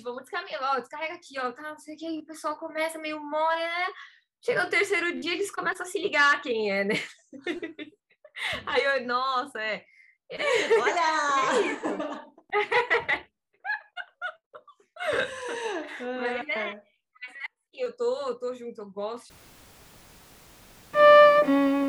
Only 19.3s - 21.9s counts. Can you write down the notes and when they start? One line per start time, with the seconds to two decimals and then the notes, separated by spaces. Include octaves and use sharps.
20.96 D5
21.45 C#4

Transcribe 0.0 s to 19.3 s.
vamos descarregar, ó, descarrega aqui, ó, tá, não sei o que, aí o pessoal começa meio mole, né? Chega o terceiro dia, eles começam a se ligar quem é, né? aí eu, nossa, é. Olha! mas, é, mas é eu tô, tô junto, eu gosto